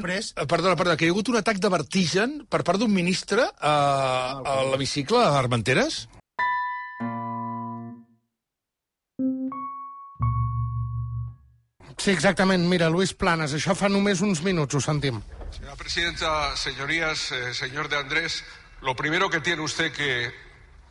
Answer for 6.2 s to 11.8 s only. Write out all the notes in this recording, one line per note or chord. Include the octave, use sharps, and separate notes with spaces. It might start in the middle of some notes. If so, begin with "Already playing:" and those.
B5 A6 B6
A#2
C4
C#6
C#2 A#2 C#6